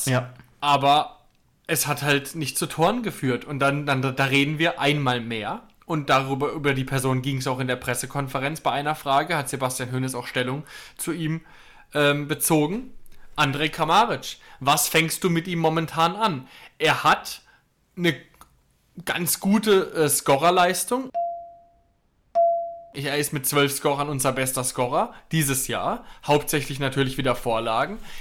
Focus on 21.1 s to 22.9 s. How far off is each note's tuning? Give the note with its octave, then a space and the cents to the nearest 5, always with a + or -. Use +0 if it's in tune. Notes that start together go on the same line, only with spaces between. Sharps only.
F5 -30
F5 -45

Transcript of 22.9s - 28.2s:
Er ist mit zwölf Scorern unser bester Scorer dieses Jahr. Hauptsächlich natürlich wieder Vorlagen.